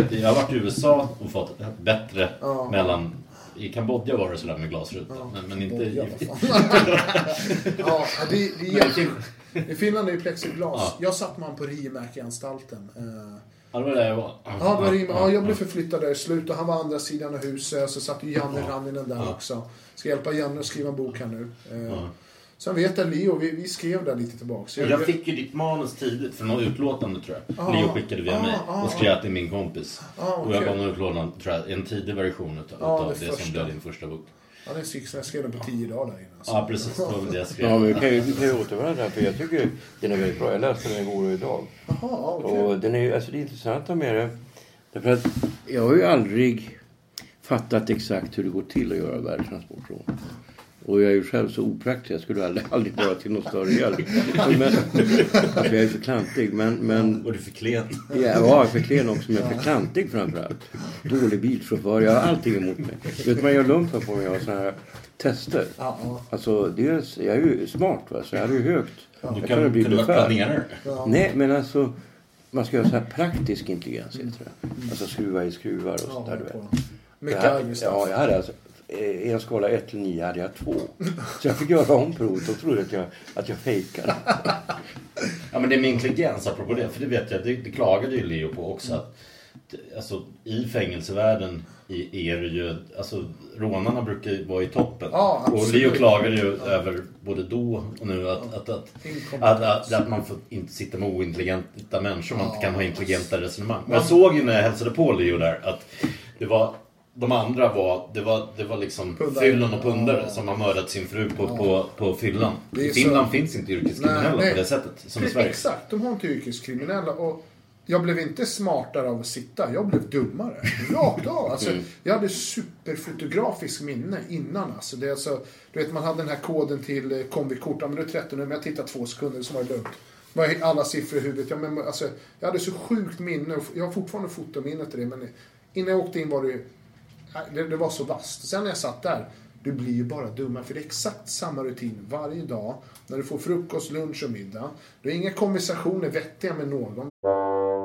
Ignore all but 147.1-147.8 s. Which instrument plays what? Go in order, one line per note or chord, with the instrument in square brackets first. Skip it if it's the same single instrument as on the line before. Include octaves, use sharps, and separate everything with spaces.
[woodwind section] G2